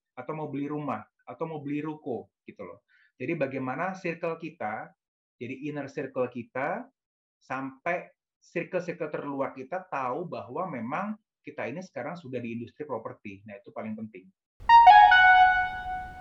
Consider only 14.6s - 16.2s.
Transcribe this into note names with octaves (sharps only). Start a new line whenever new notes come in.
A#5
F#5
G#5
F#5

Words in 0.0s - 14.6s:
atau mau beli rumah atau mau beli ruko gitu loh. Jadi bagaimana circle kita, jadi inner circle kita sampai circle-circle terluar kita tahu bahwa memang kita ini sekarang sudah di industri properti. Nah, itu paling penting.